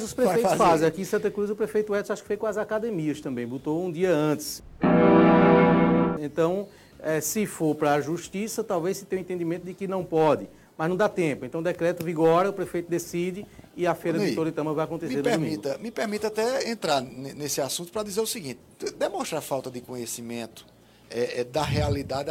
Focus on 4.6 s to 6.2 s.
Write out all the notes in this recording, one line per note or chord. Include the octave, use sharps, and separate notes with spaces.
F2 A#2 E3 G3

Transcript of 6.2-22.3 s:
Então, é, se for para a justiça, talvez se tenha o um entendimento de que não pode. Mas não dá tempo. Então, o decreto vigora, o prefeito decide e a feira Ney, de Toritama vai acontecer me permita, domingo. Me permita até entrar nesse assunto para dizer o seguinte: demonstrar falta de conhecimento é, é, da realidade